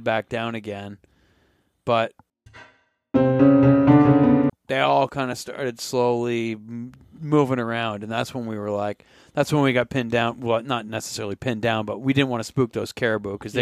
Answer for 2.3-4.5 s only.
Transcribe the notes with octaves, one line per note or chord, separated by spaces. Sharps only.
C3 C4
C#3 C#4
C#3 C#4
D3 D4
C#3 C#4
B3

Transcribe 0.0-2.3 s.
back down again. But